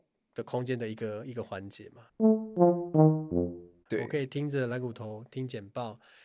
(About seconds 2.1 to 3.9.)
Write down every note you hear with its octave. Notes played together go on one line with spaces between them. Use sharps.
A3
F3
D#3
F2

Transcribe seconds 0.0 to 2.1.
的空间的一个一个环节嘛。